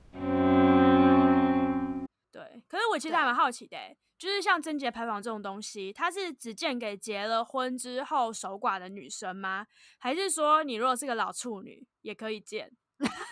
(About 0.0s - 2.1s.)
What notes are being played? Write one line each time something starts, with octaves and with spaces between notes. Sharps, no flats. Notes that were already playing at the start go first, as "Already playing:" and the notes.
F#2 C4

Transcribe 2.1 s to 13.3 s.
对，可是我其实还蛮好奇的、欸，就是像贞节牌坊这种东西，它是只建给结了婚之后守寡的女生吗？还是说你如果是个老处女也可以建？